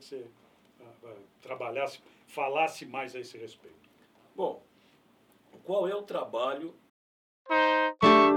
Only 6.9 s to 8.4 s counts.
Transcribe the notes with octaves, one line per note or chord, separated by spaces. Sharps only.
D#4 C5
A3 D4 G4 E5 C#6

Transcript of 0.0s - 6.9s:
você uh, uh, trabalhasse, falasse mais a esse respeito. Bom, qual é o trabalho